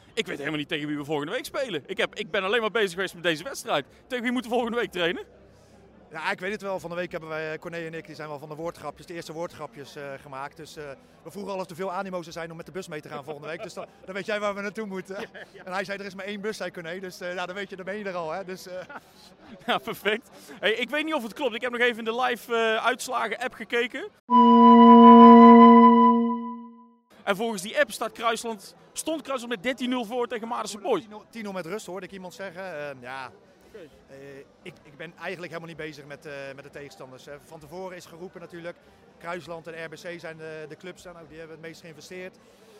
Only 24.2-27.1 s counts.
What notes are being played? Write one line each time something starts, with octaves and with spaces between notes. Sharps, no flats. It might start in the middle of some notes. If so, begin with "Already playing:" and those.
A#3 B5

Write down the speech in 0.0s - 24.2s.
Ik weet helemaal niet tegen wie we volgende week spelen. Ik, heb, ik ben alleen maar bezig geweest met deze wedstrijd. Tegen wie moeten we volgende week trainen? Ja, ik weet het wel. Van de week hebben wij, Corné en ik, die zijn wel van de woordgrapjes, de eerste woordgrapjes uh, gemaakt. Dus uh, we vroegen al of er veel animo zou zijn om met de bus mee te gaan volgende week. Dus dan, dan weet jij waar we naartoe moeten. Ja, ja. En hij zei, er is maar één bus, zei Corné. Dus uh, ja, dan weet je, dan ben je er al. Hè. Dus, Ja, perfect. Hey, ik weet niet of het klopt. Ik heb nog even in de live uitslagen app gekeken.